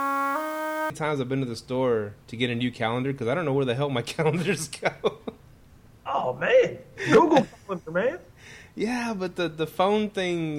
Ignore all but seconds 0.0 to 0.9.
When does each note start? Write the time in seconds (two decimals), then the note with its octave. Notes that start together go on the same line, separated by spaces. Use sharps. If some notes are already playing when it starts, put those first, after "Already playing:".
Already playing: C#4
0.35 D#4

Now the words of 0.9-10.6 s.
times I've been to the store to get a new calendar because I don't know where the hell my calendars go. Oh man, Google calendar, man. Yeah, but the the phone thing,